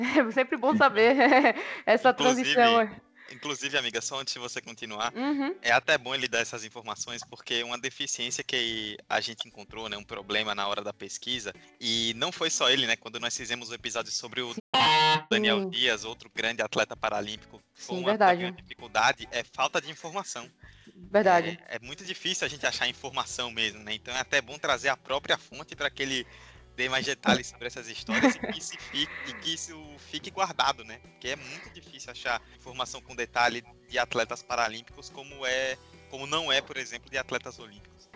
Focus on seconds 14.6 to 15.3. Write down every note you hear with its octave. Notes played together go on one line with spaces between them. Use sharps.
C4
A#2
D#3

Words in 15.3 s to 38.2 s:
Daniel Dias, outro grande atleta paralímpico, foi Sim, uma verdade. dificuldade, é falta de informação. Verdade. É, é, muito difícil a gente achar informação mesmo, né, então é até bom trazer a própria fonte para que ele dê mais detalhes sobre essas histórias e que, fique, e que isso fique guardado, né? Porque é muito difícil achar informação com detalhe de atletas paralímpicos como é, como não é, por exemplo, de atletas olímpicos.